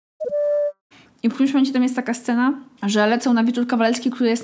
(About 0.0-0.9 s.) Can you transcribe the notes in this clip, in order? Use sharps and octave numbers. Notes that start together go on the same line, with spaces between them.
D#5
B4
D5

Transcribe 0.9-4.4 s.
I w którymś momencie tam jest taka scena, że lecą na wieczór kawalerski, który jest